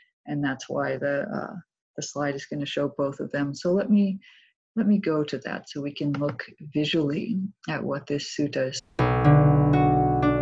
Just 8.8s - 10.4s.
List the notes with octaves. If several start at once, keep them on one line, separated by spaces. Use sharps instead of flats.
B1
D3
F#4
D4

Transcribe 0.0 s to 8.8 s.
And that's why the uh, the slide is going to show both of them. So let me let me go to that so we can look visually at what this sutta is